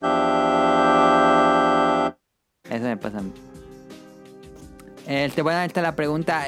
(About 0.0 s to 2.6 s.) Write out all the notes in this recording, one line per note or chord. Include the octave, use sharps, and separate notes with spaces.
E2 F3 D4 G4 E5 G6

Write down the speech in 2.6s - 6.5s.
Eso me pasa a mí. Este, bueno, ahí está la pregunta.